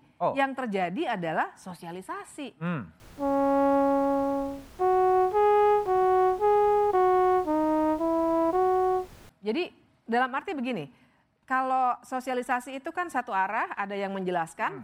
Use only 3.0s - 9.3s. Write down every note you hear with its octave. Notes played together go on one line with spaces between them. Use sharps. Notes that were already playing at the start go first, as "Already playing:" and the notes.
C#4
F#4
G#4
F#4
G#4
F#4
D#4
E4
F#4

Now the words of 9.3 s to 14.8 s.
Jadi dalam arti begini, kalau sosialisasi itu kan satu arah, ada yang menjelaskan, hmm.